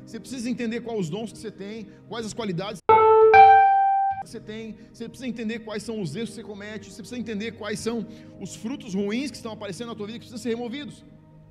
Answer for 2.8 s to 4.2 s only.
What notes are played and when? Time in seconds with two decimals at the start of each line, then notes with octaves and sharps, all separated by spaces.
2.89 A4
3.34 G5